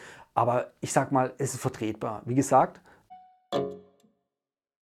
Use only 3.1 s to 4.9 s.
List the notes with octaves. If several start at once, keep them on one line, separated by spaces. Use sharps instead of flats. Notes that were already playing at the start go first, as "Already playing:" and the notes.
Already playing: F#5
F#2 C#3 F3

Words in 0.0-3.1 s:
Aber ich sag mal, es ist vertretbar. Wie gesagt,